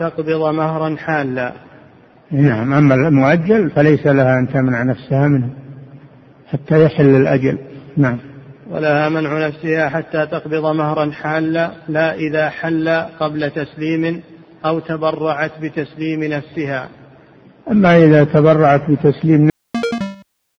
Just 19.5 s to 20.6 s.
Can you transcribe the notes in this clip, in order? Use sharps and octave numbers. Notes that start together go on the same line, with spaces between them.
A#3
A#4
A#3
G3